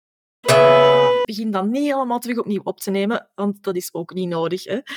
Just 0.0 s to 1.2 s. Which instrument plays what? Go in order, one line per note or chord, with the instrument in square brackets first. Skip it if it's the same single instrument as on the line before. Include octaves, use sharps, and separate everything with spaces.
[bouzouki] C#3 B3 E5 [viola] B4